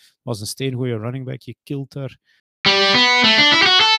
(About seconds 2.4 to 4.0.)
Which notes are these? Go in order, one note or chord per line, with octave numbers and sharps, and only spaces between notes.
G3
B3
A3
D4
E4
G4
F#4
A4